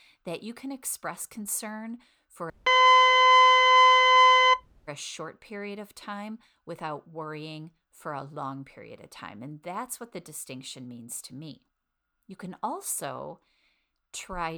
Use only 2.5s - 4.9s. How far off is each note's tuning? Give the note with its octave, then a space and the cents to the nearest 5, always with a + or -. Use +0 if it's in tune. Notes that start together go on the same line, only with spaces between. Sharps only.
C5 -40 C6 -45